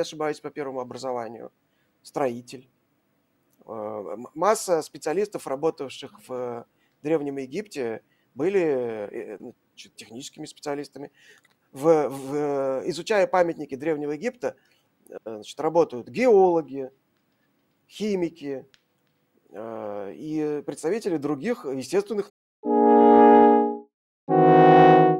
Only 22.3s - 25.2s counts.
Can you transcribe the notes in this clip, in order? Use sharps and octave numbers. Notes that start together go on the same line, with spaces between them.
A#3 D4 G#4
D#3 E3 C4 F#4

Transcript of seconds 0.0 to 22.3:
ошибаюсь, по первому образованию, строитель. Э, масса специалистов, работавших в Древнем Египте были э, ну, техническими специалистами. В, в, изучая памятники Древнего Египта, э, значит, работают геологи, химики э, и представители других естественных